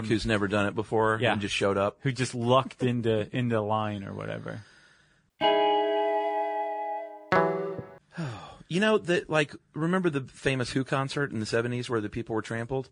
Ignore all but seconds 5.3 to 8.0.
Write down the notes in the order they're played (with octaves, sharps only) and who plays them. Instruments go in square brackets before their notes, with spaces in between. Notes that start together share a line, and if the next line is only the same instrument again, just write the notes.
[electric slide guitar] D#4 E4 G#4 [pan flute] E5 [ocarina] G#5
[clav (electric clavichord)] E3 F#3 [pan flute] G4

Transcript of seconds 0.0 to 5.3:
some- who's never done it before Yeah. and just showed up. who just lucked into into line or whatever.